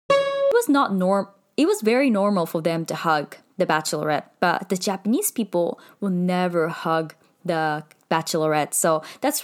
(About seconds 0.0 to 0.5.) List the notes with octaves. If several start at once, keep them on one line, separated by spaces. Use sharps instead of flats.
C#5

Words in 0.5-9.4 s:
was not norm it was very normal for them to hug the bachelorette, but the Japanese people will never hug the bachelorette. So that's